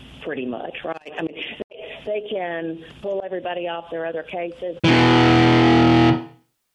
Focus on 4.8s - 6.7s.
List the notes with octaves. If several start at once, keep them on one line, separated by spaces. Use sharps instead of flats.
B2 E3